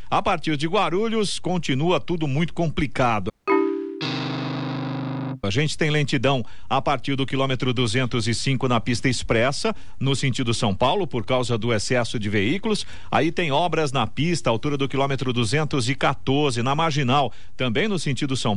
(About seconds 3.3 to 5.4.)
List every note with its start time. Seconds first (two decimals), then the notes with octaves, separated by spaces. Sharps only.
3.48 D4 E4 G4
4.02 C3 D#3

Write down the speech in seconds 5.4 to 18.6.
A gente tem lentidão a partir do quilômetro 205 na pista expressa, no sentido São Paulo, por causa do excesso de veículos. Aí tem obras na pista, altura do quilômetro 214, na marginal, também no sentido São